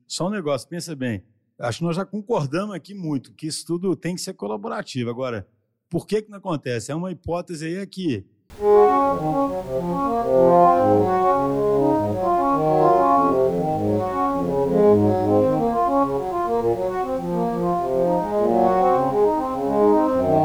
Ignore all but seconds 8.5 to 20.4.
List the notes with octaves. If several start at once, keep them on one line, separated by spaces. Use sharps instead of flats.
G#3
F#4
C#4
F2
D#3
C#4
F#3
C3
F3
C#4
A#3
C3
F3
F4
C4
G#2
F#3
F#4
C#4
C#3
G#3
C#3
D#4
G#2
F#3
F4
C#4
D#3
F#3
F4
C#4
F2
C3
F2
D#3
G#2
F#3
F#4
C#4
F2
C#3
F2
G#3
G#2
F#3
G#2
C4
D#3
A#3
F4
C#4
C#3
F#3
F4
A#3
A#2
F#3
F#4
C4
F3
A#3
F3
F4
C3
F3
D#4
G#3
A#2
F#3
F#4
C4
C#3
G#3
D#4
C4
C#3
G#3
D#4
C4
F#2
D#3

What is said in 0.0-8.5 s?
Só um negócio, pensa bem. Acho que nós já concordamos aqui muito que isso tudo tem que ser colaborativo. Agora, por que que não acontece? É uma hipótese aí que,